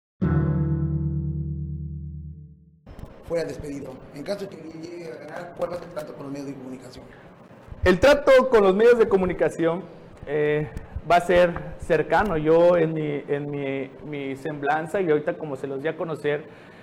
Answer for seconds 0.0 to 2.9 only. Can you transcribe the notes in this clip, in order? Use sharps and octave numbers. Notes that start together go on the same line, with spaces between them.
D#2 D3 E3 F#3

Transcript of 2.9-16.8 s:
fuera despedido. En caso de que llegue a ganar, ¿cuál va a ser el trato con los medios de comunicación? El trato con los medios de comunicación eh, va a ser cercano. Yo en, mi, en mi, mi semblanza y ahorita como se los di a conocer,